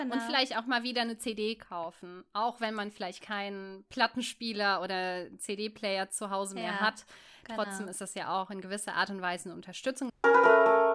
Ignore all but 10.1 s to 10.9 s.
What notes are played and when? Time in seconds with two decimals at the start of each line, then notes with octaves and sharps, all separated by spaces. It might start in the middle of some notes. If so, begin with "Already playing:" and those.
10.24 C#4 A#4
10.34 B4
10.43 A3 A#4
10.66 A3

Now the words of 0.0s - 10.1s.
Genau. und vielleicht auch mal wieder eine CD kaufen. Auch wenn man vielleicht keinen Plattenspieler oder CD-Player zu Hause mehr ja, hat. Genau. Trotzdem ist das ja auch in gewisser Art und Weise eine Unterstützung.